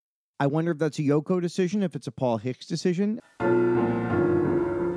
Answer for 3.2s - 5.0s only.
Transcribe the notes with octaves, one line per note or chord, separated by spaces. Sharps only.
B1 B2 F4
C2 A#2 F3
G1 F#2 D#3 F4
C#2 C#3 E3
F3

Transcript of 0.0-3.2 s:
I wonder if that's a Yoko decision, if it's a Paul Hicks decision.